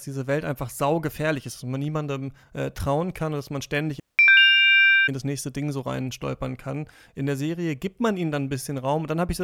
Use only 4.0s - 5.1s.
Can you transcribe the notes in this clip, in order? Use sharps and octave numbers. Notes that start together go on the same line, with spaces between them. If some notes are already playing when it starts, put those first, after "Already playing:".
D7
G6
F7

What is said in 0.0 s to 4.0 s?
diese Welt einfach saugefährlich ist, dass man niemandem äh, trauen kann und dass man ständig